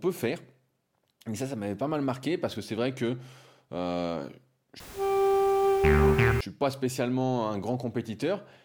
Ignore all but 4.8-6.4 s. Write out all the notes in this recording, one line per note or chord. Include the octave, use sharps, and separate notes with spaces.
G4
D2
A#2